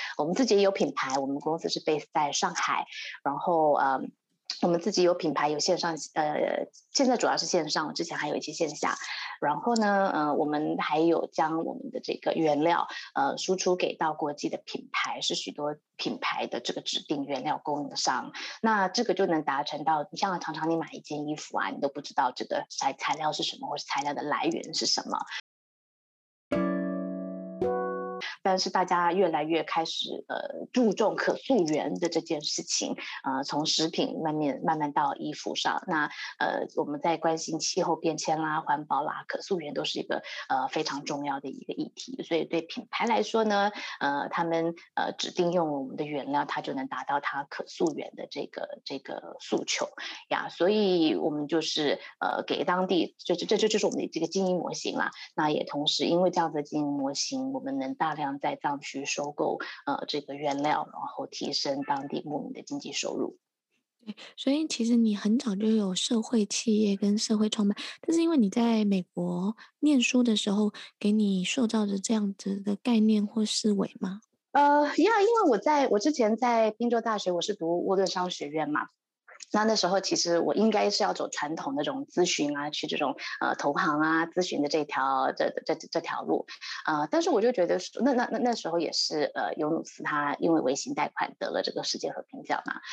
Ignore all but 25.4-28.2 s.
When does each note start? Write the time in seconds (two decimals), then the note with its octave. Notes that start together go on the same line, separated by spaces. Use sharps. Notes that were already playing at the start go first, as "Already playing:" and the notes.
26.52 F#3 C#4 E4 A#4 D5
27.62 F#4 B4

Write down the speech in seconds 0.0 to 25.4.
我们自己也有品牌，我们公司是 base 在上海，然后呃。我们自己有品牌，有线上，呃，现在主要是线上，之前还有一些线下。然后呢，呃，我们还有将我们的这个原料，呃，输出给到国际的品牌，是许多品牌的这个指定原料供应商，那这个就能达成到，你像常常你买一件衣服啊，你都不知道这个材材料是什么，或是材料的来源是什么。